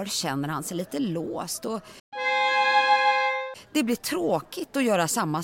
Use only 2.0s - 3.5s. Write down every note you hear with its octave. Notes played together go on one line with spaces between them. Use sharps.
C5 G#5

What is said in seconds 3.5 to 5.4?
det blir tråkigt att göra samma